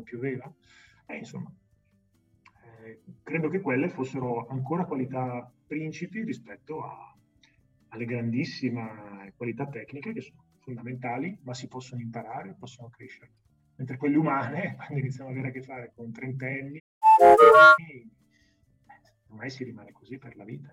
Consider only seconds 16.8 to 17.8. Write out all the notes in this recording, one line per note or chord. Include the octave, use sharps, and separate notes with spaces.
A5
F4 G#4 C5 F5
A4 A#4 D5 D#6
D#5 C#6 F6